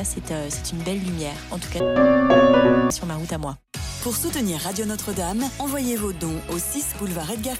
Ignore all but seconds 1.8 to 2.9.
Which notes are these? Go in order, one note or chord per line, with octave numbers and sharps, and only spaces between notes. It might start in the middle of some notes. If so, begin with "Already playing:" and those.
Already playing: B2 C#5
C4 D5
B2 C#5
B4
B2